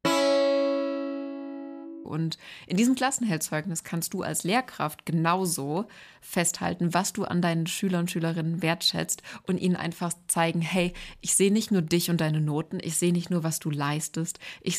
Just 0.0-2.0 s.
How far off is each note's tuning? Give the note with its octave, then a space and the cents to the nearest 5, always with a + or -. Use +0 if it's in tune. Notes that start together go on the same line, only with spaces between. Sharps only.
C#4 +0 E4 +0